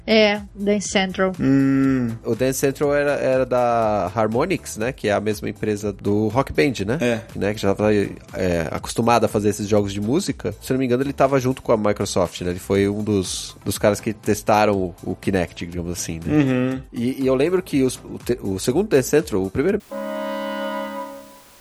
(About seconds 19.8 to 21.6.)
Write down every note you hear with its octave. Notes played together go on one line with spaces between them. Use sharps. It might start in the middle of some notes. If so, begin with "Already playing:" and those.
G#3 C#4 D#4 B5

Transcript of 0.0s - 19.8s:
É, Dance Central. Hum, O Dance Central era, era da Harmonix, né? Que é a mesma empresa do Rock Band, né? É. Né, que já estava é, acostumada a fazer esses jogos de música. Se eu não me engano, ele estava junto com a Microsoft, né? Ele foi um dos, dos caras que testaram o, o Kinect, digamos assim, né? uhum. E, e eu lembro que os- o, te- o segundo Dance Central, o primeiro é